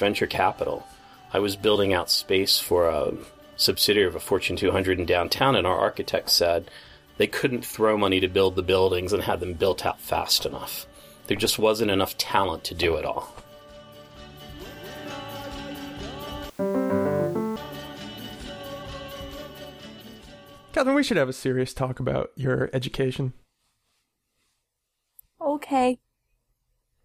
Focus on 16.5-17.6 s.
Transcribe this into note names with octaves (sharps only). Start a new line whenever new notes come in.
G3
C4
G2
D3
F3
A3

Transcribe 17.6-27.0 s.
Catherine, we should have a serious talk about your education. Okay.